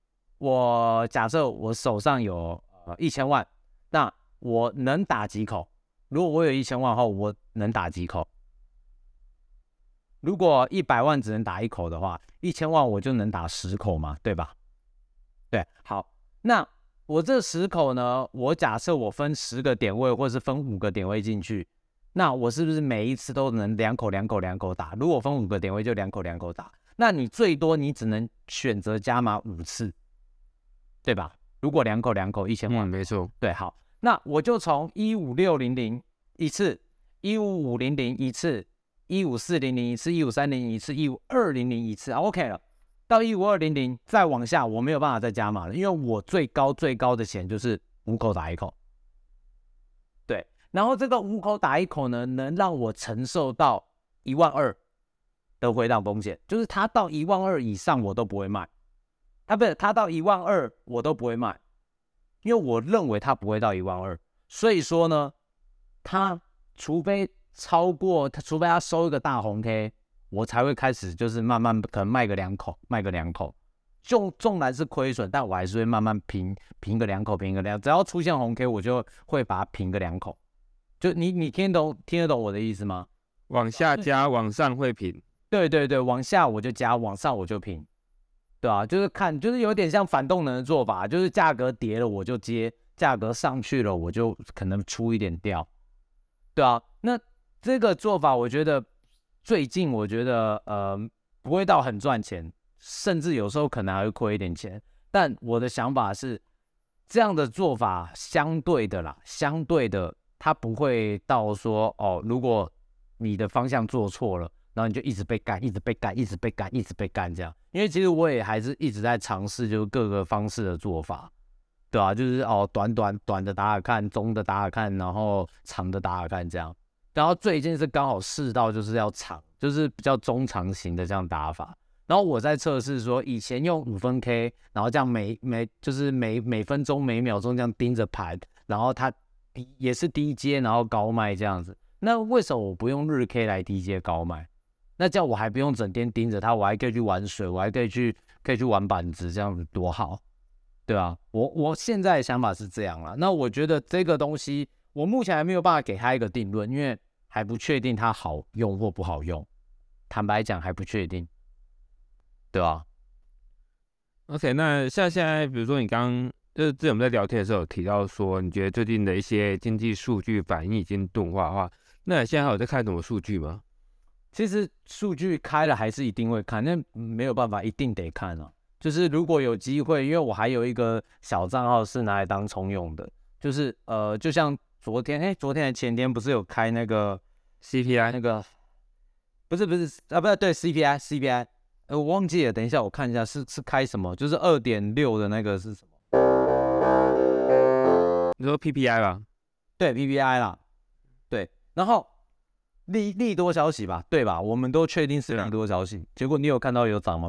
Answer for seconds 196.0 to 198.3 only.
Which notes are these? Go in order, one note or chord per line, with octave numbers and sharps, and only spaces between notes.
C2
C2
C2
C2
C3
F2